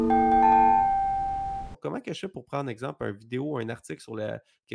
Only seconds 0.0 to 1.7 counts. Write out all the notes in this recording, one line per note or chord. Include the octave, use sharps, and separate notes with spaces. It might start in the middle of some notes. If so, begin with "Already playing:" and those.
Already playing: A#3 E4 A4
G5
G5
A5
G5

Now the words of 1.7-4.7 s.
Comment que je fais pour prendre exemple une vidéo ou un article sur la, qui